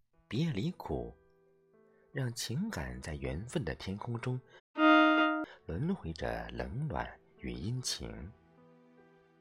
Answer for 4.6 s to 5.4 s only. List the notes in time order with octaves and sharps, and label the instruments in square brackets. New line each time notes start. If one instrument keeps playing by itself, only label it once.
[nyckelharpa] D#4 F5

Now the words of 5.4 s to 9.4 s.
轮回着冷暖与阴晴。